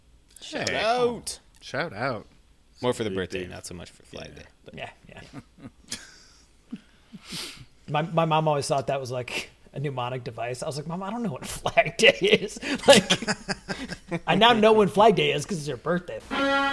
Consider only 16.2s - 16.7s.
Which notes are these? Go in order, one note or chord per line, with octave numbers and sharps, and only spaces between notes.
C#4